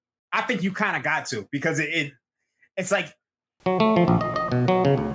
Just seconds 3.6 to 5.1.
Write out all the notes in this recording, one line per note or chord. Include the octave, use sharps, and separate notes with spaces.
F#3
A3
F3
A#1
D#5
D#5
B2
F#3
C#3
D2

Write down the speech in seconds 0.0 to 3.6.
I think you kind of got to because it, it, it's like